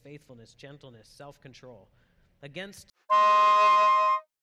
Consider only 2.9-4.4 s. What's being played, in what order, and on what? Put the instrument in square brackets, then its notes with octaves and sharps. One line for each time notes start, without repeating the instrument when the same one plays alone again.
[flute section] D#5 C6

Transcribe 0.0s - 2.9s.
faithfulness, gentleness, self control. Against